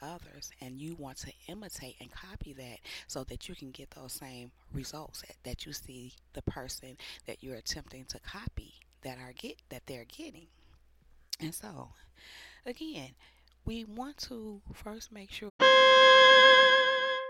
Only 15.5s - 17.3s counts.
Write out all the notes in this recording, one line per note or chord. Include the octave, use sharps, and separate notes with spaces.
C5 G#6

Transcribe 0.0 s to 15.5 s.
others and you want to imitate and copy that so that you can get those same results that you see the person that you're attempting to copy that are get that they're getting. And so, again, we want to first make sure